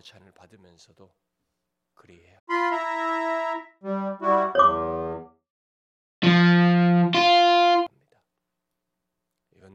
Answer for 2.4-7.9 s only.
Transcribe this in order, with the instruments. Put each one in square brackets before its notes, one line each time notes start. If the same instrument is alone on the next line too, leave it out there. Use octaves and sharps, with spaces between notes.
[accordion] F4 B5 C6
E4 E5 A#5
G3
G3 E4 F#4
[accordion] E2 [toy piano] C#5 D6
[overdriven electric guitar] F3
F4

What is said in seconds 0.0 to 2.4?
잔을 받으면서도 그리해야